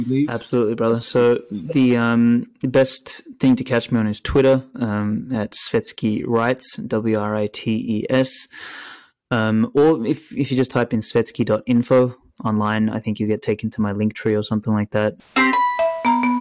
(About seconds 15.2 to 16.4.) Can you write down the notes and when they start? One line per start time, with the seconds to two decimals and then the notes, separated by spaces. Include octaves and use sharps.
15.36 C4 G4 C6
15.53 B5
15.79 E5
16.05 B3 A#5
16.23 B3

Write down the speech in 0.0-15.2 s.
leave? Absolutely, brother. So the um, best thing to catch me on is Twitter um, at Svetski Writes, W R I T E S. Um, or if, if you just type in svetski.info online, I think you get taken to my link tree or something like that.